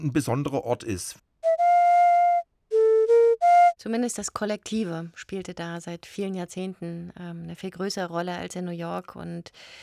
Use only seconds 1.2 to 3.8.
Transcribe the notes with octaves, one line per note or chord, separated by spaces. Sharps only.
E5
F5
A4
A#4
F5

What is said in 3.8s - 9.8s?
Zumindest das Kollektive spielte da seit vielen Jahrzehnten ähm, eine viel größere Rolle als in New York und